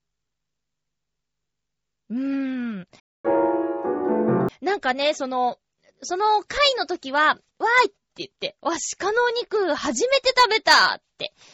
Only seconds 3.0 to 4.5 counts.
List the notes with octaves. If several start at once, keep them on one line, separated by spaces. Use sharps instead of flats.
E4 F4 G#4 A#4 C#5
B3 D4 F#4 G#4
A3 F4
C3 F#3 C4 F4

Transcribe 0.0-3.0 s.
うーん。